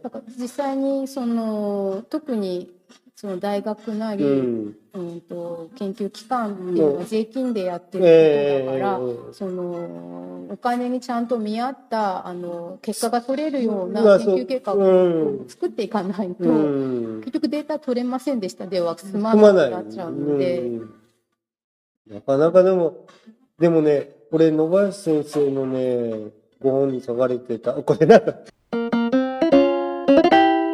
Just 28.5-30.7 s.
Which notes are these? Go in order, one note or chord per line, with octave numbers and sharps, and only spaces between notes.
A#3
A#3
C4
E4
C#4 F4
C#4
E4
F4
E4 G4